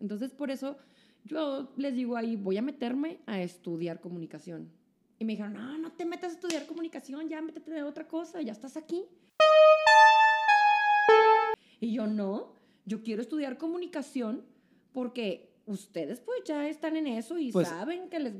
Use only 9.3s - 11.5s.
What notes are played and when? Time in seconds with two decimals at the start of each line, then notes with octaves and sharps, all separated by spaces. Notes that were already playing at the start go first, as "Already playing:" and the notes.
9.40 D#5
9.87 A5
10.48 G#5
11.09 A4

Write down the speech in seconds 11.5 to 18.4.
Y yo no, yo quiero estudiar comunicación porque ustedes pues ya están en eso y Pues, saben que les gusta.